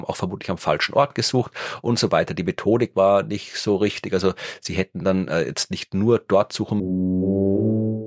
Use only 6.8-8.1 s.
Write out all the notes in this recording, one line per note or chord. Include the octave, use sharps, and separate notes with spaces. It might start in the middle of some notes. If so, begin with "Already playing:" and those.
Already playing: F#2
G2
A2